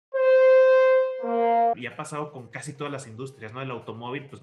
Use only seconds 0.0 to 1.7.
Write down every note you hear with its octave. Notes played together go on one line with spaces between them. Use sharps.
C5
A#3